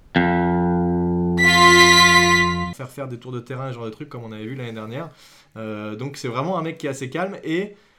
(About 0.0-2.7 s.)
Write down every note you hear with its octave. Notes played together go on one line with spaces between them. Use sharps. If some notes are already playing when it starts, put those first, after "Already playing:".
F2
F4 B6